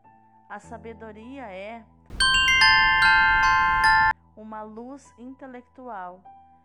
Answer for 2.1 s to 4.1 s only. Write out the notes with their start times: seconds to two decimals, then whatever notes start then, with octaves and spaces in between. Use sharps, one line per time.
2.20 C6 G6 G7
2.34 F7
2.48 C7
2.61 A5 C6 G6 A6
3.02 A5 F6 G6
3.43 A5 C6 G6
3.84 A5 F6 A6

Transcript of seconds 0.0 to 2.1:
A sabedoria é